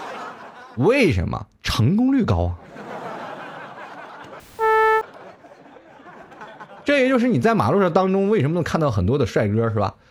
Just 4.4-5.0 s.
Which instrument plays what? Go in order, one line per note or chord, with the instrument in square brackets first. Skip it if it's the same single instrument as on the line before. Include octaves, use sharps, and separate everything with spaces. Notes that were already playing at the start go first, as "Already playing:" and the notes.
[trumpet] A4